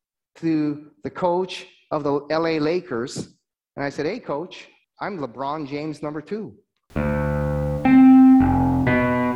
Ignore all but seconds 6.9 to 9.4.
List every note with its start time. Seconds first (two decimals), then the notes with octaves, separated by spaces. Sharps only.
6.96 D2
7.85 C4
8.40 F1
8.87 B2